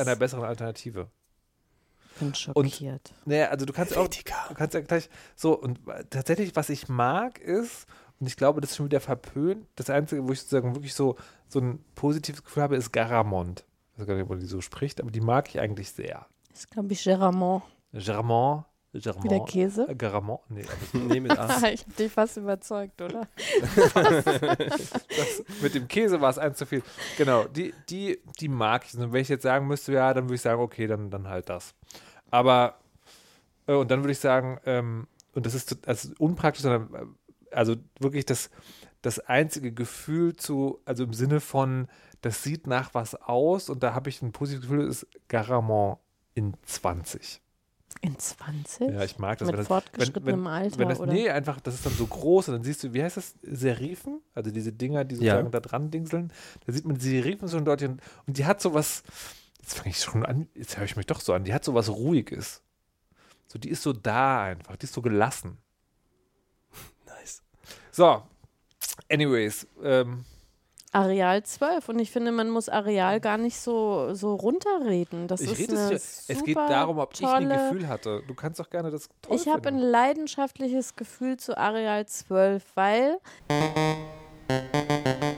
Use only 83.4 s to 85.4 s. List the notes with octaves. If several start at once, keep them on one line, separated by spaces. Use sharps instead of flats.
D3
D#3
D#3
C3
D3
D3
C3
D3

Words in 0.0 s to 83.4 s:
einer besseren Alternative. Ich bin schockiert. Naja, also du kannst auch, du kannst ja gleich, so, und tatsächlich, was ich mag, ist, und ich glaube, das ist schon wieder verpönt, das Einzige, wo ich sozusagen wirklich so, so ein positives Gefühl habe, ist Garamond. Ich weiß gar nicht, ob man die so spricht, aber die mag ich eigentlich sehr. Das ist, glaube ich, Geramont. Germont. Germont. Wie der Käse? Äh, Garamond? Nee, Nee, mit A. ich habe dich fast überzeugt, oder? das, mit dem Käse war es eins zu viel. Genau, die, die, die mag ich. Und wenn ich jetzt sagen müsste, ja, dann würde ich sagen, okay, dann, dann halt das. Aber, äh, und dann würde ich sagen, ähm, und das ist to- also unpraktisch, sondern äh, also wirklich das, das einzige Gefühl zu, also im Sinne von, das sieht nach was aus und da habe ich ein positives Gefühl, ist Garamond in 20. In 20? Ja, ich mag das. Mit wenn das fortgeschrittenem wenn, Alter, wenn das, oder? Nee, einfach, das ist dann so groß und dann siehst du, wie heißt das? Serifen? Also diese Dinger, die Ja. sozusagen da dran dingseln. Da sieht man die Serifen so deutlich und, und die hat so was, Jetzt fange ich schon an, jetzt höre ich mich doch so an. Die hat so was Ruhiges. So, die ist so da einfach, die ist so gelassen. Nice. So, anyways, ähm, Areal 12 und ich finde, man muss Areal gar nicht so, so runterreden. Das ich ist rede eine es, es geht darum, ob ich ein tolle- Gefühl hatte. Du kannst doch gerne das toll Ich habe ein leidenschaftliches Gefühl zu Areal 12, weil